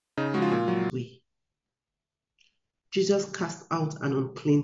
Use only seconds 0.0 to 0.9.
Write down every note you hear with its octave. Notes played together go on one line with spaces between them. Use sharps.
C#3 D#4
F3 G#3 F4 F#4
A#2
F#3